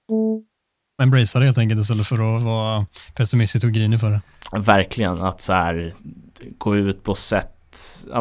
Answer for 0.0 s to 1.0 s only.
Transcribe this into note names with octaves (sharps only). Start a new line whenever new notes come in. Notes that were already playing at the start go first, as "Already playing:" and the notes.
A3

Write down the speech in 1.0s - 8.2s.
embracea det helt enkelt istället för att vara pessimistisk och grinig för det. Verkligen, att så här gå ut och sätta ja,